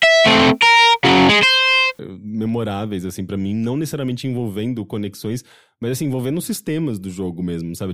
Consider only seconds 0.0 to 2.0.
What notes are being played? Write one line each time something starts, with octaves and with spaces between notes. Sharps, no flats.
E5
A3 C4
A#4
C#3 F#3
G#3
C5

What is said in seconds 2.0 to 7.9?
memoráveis, assim, pra mim, não necessariamente envolvendo conexões, mas assim, envolvendo sistemas do jogo mesmo, sabe?